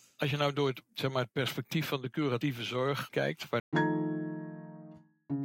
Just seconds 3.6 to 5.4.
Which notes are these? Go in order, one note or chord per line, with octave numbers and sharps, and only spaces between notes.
D#3 F3 A3 D#4 A#5 G#6
C#3